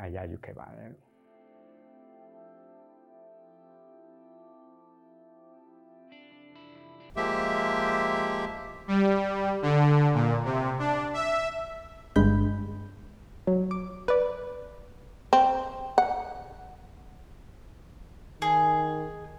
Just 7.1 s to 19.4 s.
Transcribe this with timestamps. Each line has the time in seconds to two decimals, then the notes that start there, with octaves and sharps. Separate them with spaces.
7.16 F3 G#3 A#3 G4 E5
8.88 G3
9.62 D3
10.14 A#2
10.45 C3
10.79 D4
11.14 E5
12.16 G1 G2 G#3 B5 G6
13.47 F#3
13.71 D6
14.08 B4 D5
15.33 C4
15.98 F#5
18.42 D#3 G#4